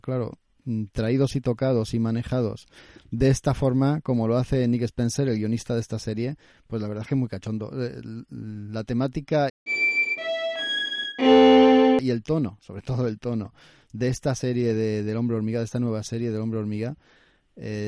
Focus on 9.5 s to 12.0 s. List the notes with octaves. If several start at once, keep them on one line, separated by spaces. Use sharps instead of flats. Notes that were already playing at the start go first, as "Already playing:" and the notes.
D7
E5
G#6
C4 A4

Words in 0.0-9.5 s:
claro, traídos y tocados y manejados de esta forma, como lo hace Nick Spencer, el guionista de esta serie, pues la verdad es que es muy cachondo. La temática